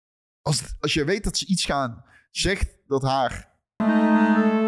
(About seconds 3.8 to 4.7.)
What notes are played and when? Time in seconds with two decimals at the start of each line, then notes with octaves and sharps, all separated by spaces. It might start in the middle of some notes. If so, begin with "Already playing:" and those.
Already playing: G#3 A3
3.88 D#4
4.11 G#3
4.34 A4